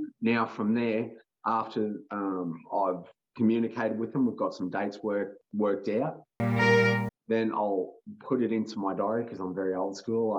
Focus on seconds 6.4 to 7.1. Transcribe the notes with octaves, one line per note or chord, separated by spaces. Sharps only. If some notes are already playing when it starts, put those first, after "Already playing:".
Already playing: A#2 G3 A#3
A#4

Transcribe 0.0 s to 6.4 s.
Now from there, after um, I've communicated with them, we've got some dates work worked out.